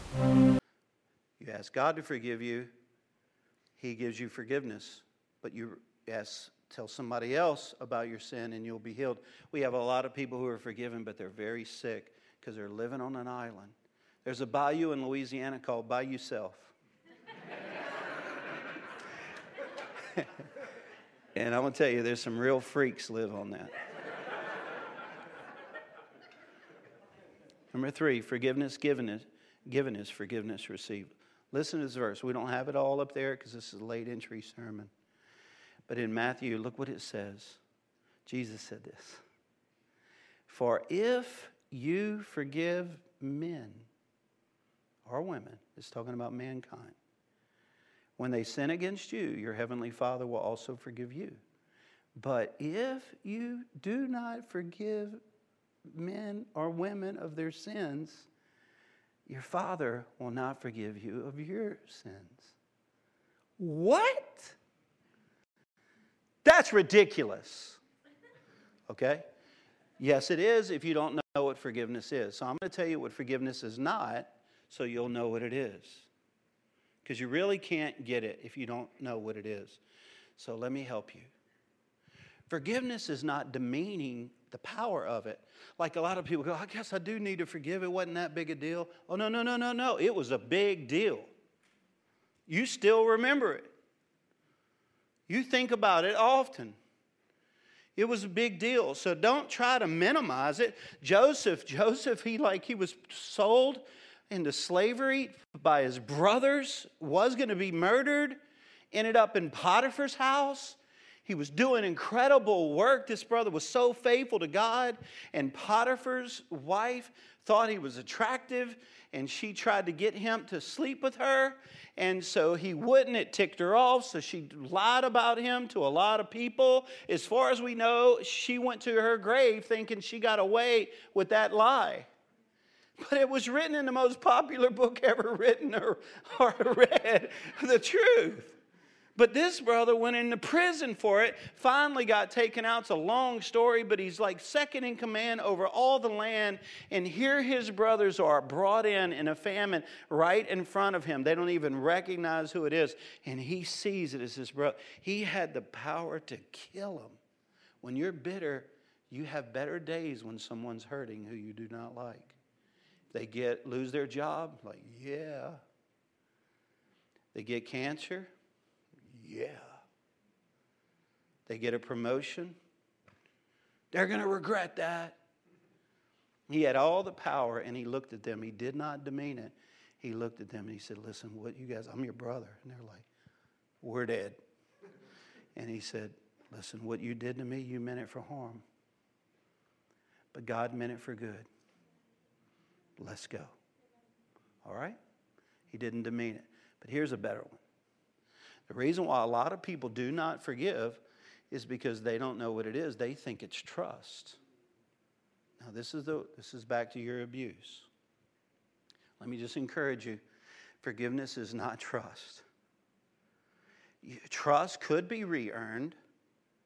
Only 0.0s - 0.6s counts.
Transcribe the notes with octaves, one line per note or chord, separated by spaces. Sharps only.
C3 G3 C4